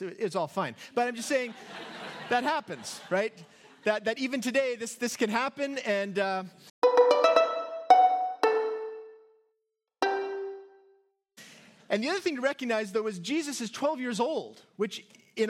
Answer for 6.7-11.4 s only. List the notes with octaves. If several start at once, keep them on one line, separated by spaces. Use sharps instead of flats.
B4
B4
D5
E5
E5
F#5
A4
G4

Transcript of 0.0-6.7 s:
It, it's all fine. But I'm just saying, that happens, right? That, that even today, this, this can happen, and...